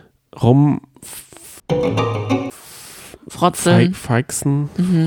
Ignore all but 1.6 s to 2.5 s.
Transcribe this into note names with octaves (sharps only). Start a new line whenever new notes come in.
D2 E3 F3
A1 F#2 A3
A1 F4 A#4 D#5 G#5 D6
G#2
C4 C#4 F#4